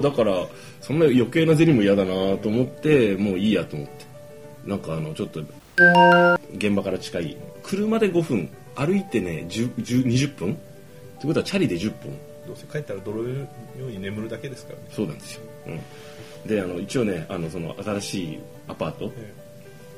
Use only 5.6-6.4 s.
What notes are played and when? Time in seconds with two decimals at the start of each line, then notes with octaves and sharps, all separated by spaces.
5.78 F3 G6
5.95 A#5
6.12 F6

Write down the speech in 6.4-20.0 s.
現場から近い。車で5分。歩いてね10 10 20分。っ てことはチャリで10分。どうせ帰ったら泥のように眠るだけですからね。そうなんですよ、うん、であの一応ねあのその新しいアパート、え